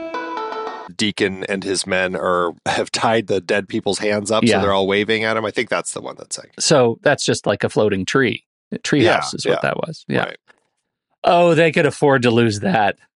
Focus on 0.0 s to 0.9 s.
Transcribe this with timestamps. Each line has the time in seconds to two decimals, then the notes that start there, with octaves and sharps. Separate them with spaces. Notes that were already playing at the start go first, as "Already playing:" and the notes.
Already playing: E4
0.14 B4
0.37 A4
0.52 A4
0.67 F#4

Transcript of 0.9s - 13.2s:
deacon and his men are have tied the dead people's hands up yeah. so they're all waving at him. I think that's the one that sank. So that's just like a floating tree. Treehouse yeah, is what yeah. that was. Yeah. Right. Oh, they could afford to lose that